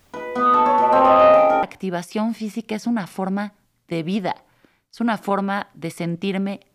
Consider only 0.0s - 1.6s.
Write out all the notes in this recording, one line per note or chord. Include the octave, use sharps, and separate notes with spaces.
B4
B3
A4
C#5
B2
C4
D#5
C#3
G5
A#4